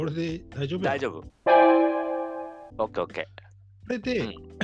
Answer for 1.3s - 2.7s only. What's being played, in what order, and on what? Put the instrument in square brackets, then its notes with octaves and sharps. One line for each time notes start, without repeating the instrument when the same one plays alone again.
[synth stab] E4 C5 D5 G5 G#5